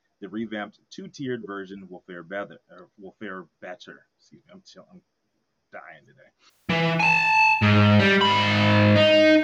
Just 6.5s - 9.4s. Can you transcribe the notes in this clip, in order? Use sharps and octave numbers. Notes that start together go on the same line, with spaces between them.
E3
G#5 A5
G#2
G3
G#2 B5
D#4